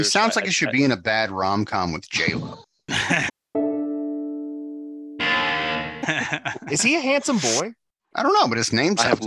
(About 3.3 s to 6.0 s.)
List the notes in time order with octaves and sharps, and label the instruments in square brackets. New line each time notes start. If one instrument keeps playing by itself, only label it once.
[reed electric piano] D4 A4 E5
[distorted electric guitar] D#2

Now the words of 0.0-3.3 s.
He sounds I- like he I- should I- be in a bad rom com with J Lo.